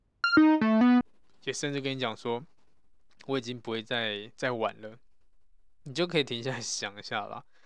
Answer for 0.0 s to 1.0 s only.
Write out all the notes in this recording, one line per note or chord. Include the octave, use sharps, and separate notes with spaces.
F6
D#4
A3
B3